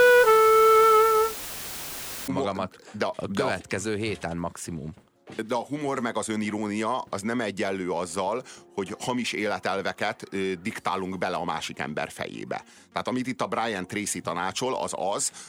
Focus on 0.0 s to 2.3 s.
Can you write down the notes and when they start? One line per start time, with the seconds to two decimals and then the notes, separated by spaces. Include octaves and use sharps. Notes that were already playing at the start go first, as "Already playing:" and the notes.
Already playing: B4
0.25 A4